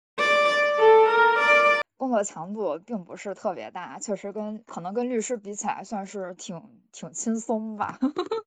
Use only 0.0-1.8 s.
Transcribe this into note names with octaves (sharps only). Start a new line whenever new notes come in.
D5
A4
A#4
D5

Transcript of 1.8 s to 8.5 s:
工作强度并不是特别大，确实跟可能跟律师比起来算是挺挺轻松吧。